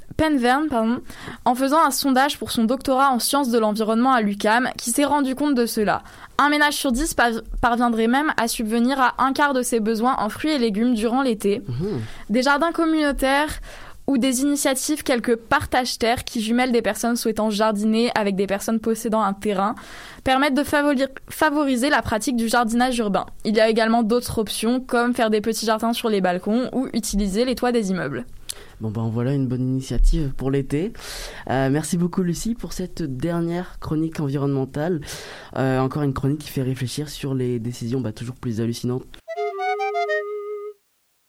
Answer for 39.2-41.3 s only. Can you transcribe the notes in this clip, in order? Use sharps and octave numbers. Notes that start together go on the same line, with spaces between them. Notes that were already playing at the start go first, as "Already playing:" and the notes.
E5
G#4 F5
G4
F#5
G#4
G5
F5
D#5